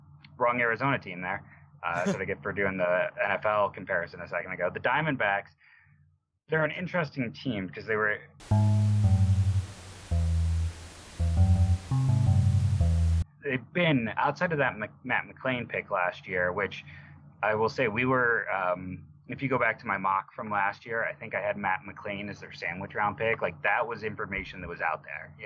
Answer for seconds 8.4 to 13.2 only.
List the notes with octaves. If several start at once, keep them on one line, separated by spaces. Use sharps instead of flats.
G#2
F#2
E2
E2
F#2
F#2
C3
G#2
F#2
E2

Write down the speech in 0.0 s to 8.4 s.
Wrong Arizona team there. Uh, what I get for doing the NFL comparison a second ago. The Diamondbacks, they're an interesting team because they were